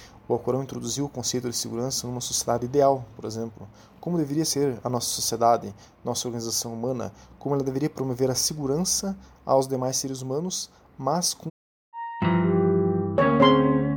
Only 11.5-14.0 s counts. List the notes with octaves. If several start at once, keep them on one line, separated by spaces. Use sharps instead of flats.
A#5
G2 E3 F3
G4
D2 A#3 C#4 C#5
C4 G#4 C5 C#5 A#5 C6